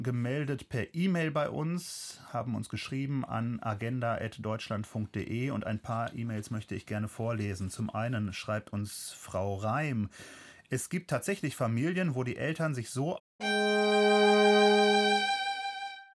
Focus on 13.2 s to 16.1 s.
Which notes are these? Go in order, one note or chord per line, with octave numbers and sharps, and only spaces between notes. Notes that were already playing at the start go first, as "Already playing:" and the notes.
G#3 G5